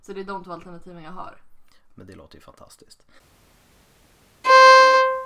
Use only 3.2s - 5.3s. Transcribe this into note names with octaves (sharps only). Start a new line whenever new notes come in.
C5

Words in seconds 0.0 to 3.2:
Så det är de två alternativen jag har. Men det låter ju fantastiskt.